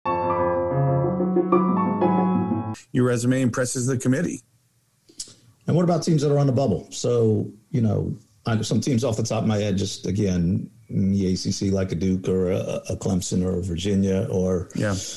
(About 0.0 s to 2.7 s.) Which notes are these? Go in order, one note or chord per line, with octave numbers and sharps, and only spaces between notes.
F2 A5 C#6
F2
B5 D6
F2
F2
C#3
F2
F#3
F#3
F#3
F#3 B5 D6
G#2
A5 C#6
G#2
F#3 G#5 B5
F#3
A2
A2